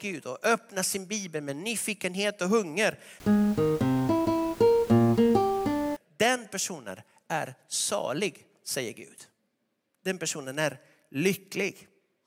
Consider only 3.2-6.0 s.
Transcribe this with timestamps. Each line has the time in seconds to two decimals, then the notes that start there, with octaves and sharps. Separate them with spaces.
3.26 G#3
3.57 D#3
3.81 C3
4.09 E4
4.27 E4
4.60 A#4
4.90 A#2
5.17 A#3
5.35 G4
5.66 D4